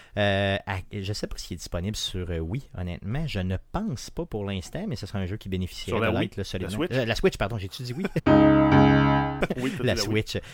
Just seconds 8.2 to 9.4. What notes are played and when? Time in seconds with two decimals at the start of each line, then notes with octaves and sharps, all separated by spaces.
8.26 C#2 D#4
8.72 C#2